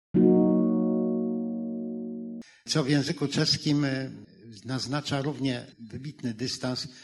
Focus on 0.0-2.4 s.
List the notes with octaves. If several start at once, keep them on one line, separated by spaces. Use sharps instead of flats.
F#3 A#3 D#4 F#4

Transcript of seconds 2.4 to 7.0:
co w języku czeskim e, naznacza równie wybitny dystans